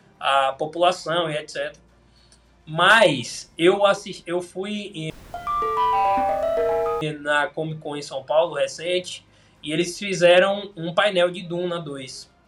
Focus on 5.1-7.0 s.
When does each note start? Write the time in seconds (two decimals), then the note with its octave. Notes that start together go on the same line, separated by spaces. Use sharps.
5.34 F5
5.47 D6
5.62 A4
5.77 B5
5.93 G5
6.05 D5
6.17 C4
6.29 D#5
6.43 E5
6.57 A#4
6.69 G#5
6.86 D#6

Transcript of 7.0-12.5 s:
na Comic Con em São Paulo recente e eles fizeram um painel de Duna 2,